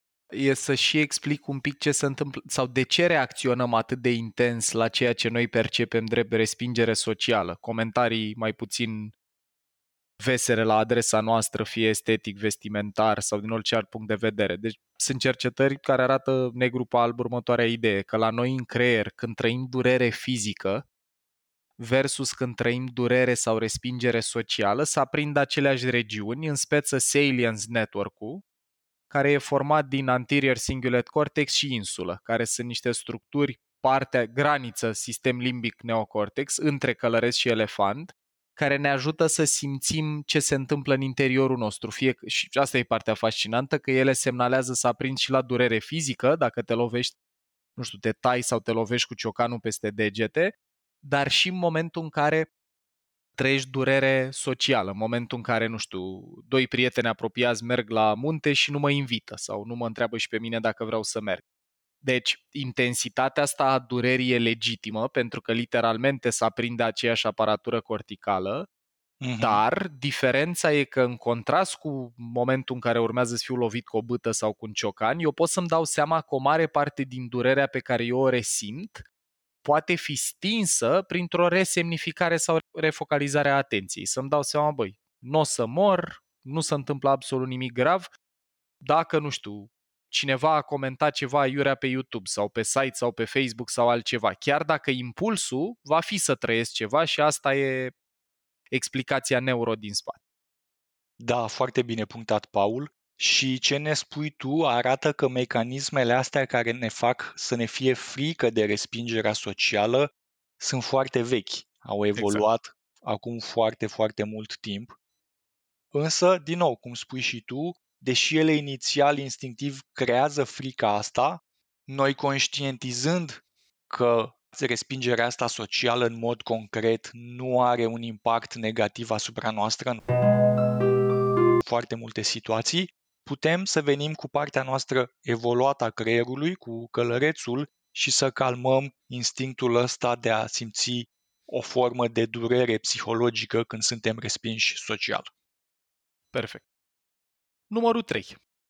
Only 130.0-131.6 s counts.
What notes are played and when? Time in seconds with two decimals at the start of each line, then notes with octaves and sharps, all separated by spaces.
130.08 B2
130.22 G#3
130.57 E6
130.80 G4
131.09 D6
131.37 F4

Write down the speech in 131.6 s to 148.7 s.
foarte multe situații, putem să venim cu partea noastră evoluată a creierului, cu călărețul și să calmăm instinctul ăsta de a simți o formă de durere psihologică când suntem respinși social. Perfect. Numărul 3.